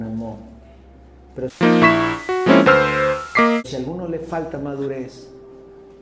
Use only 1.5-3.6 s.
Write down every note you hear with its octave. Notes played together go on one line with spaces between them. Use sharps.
F3 A#3 D#4
A#1 E4 C#6 B6 E7
F#4
F3 G#3 A#3 C4 C#4 E4
D2 B4 C5 E6 F6
A#3 D#5 D6 B6 C7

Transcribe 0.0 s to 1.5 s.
amor. Pero